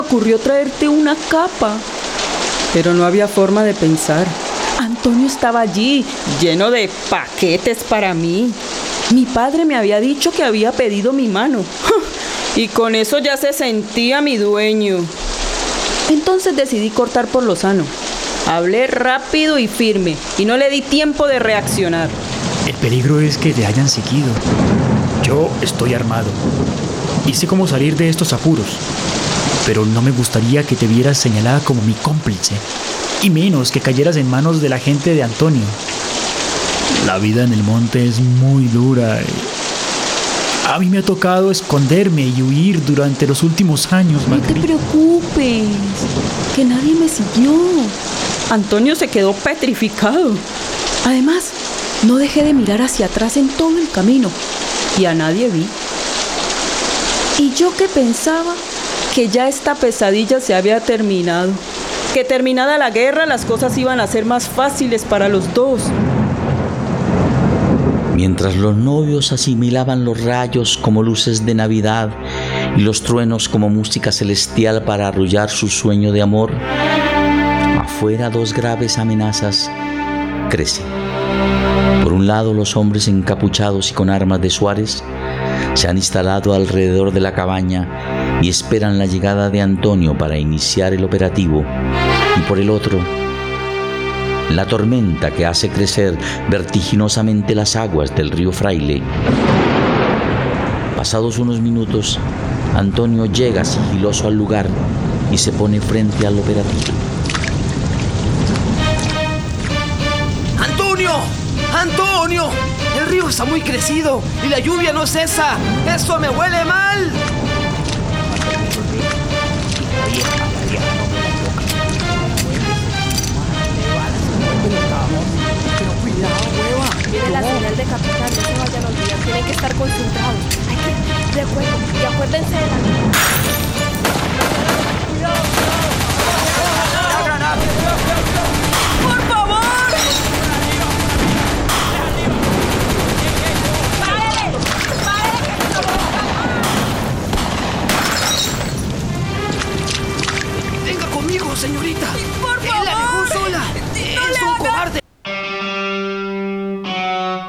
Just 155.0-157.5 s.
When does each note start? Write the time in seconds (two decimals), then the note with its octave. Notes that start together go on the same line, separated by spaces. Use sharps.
155.26 G3
155.43 G3
155.61 G3
156.85 F#3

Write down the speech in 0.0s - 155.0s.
ocurrió traerte una capa. Pero no había forma de pensar. Estaba allí, lleno de paquetes para mí. Mi padre me había dicho que había pedido mi mano. Y con eso ya se sentía mi dueño. Entonces decidí cortar por lo sano. Hablé rápido y firme y no le di tiempo de reaccionar. El peligro es que te hayan seguido. Yo estoy armado y sé cómo salir de estos apuros, pero no me gustaría que te vieras señalada como mi cómplice, y menos que cayeras en manos de la gente de Antonio. La vida en el monte es muy dura. A mí me ha tocado esconderme y huir durante los últimos años, No te Margarita. preocupes, que nadie me siguió. Antonio se quedó petrificado. Además, no dejé de mirar hacia atrás en todo el camino y a nadie vi. Y yo que pensaba que ya esta pesadilla se había terminado, que terminada la guerra las cosas iban a ser más fáciles para los dos. Mientras los novios asimilaban los rayos como luces de Navidad y los truenos como música celestial para arrullar su sueño de amor, afuera dos graves amenazas crecen. Por un lado, los hombres encapuchados y con armas de Suárez se han instalado alrededor de la cabaña y esperan la llegada de Antonio para iniciar el operativo. Y por el otro, la tormenta que hace crecer vertiginosamente las aguas del río Fraile. Pasados unos minutos, Antonio llega sigiloso al lugar y se pone frente al operativo. ¡Antonio! ¡Antonio! El río está muy crecido y la lluvia no cesa. ¡Eso me huele mal! Mire la señal de capitán, no se vayan a olvidar, tienen que estar concentrados. Hay que, de acuerdo, y acuérdense de la... ¡Por favor! Conmigo, señorita. Por Él la dejó favor. sola. No es le un cobarde.